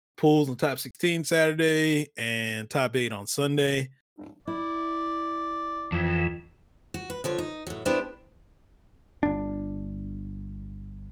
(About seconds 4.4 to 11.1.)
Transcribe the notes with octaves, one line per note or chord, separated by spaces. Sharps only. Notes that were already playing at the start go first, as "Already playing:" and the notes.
E4 D5
F2 E3
F#4
B4
D3 F3 C#5
D#4
A2 F#3
B3 D4 E4 G4 C5
G1 D4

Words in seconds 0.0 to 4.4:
Pools and top 16 Saturday and top eight on Sunday.